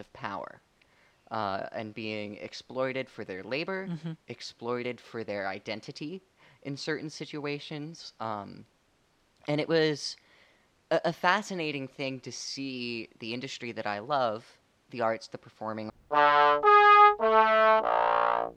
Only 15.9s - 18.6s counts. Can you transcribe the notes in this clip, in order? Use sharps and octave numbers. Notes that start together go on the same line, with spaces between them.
D3
G#4
A3
A#1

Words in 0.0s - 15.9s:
of power. Uh, and being exploited for their labor, mm-hmm. exploited for their identity in certain situations. Um, and it was a, a, fascinating thing to see the industry that I love, the arts, the performing